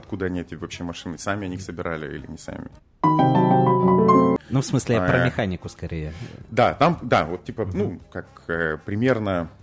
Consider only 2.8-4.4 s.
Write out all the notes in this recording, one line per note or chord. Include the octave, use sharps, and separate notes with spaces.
D#3 B5
C3 G5
F#3 A5
C3 G5
F#3 B5
F#2
B5
A3
C6
C4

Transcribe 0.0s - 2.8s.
откуда они эти вообще машины. Сами они их собирали или не сами.